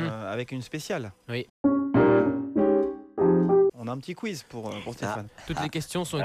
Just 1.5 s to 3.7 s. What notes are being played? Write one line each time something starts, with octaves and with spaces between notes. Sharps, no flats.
C#4
A#2 G3 A#3 C#4 D#4
C#4
G#3 C#4 D#4 G4
F3 C4 D#4 G4 G#4
G4